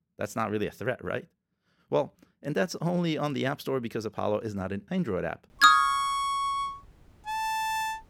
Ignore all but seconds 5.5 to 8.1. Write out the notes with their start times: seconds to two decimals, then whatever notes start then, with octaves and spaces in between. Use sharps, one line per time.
5.62 C#6 D#6 F6 G#6
7.26 A5